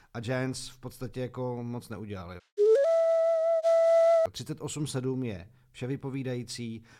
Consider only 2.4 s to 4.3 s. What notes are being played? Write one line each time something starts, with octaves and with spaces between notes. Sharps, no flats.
G#4
A4
C#5
E5
E5